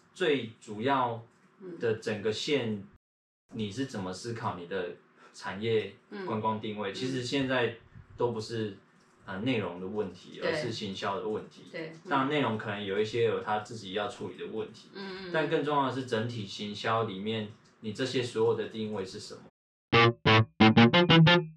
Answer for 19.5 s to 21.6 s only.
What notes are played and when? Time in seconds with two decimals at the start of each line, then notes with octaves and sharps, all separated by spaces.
19.94 A#2
20.27 A2
20.61 A2
20.77 A#2
20.94 F3
21.10 E3
21.27 F3